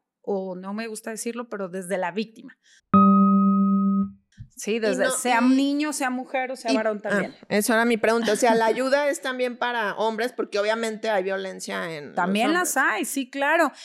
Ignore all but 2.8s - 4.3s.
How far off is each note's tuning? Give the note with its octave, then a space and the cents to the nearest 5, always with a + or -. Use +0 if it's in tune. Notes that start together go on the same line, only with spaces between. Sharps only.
G3 +0 D#6 +15